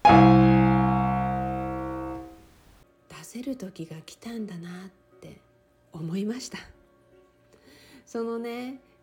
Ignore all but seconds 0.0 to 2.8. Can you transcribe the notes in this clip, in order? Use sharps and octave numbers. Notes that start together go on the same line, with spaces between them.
C2 F5 G#5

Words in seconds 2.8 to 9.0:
出せる時が来たんだなって思いましたそのね、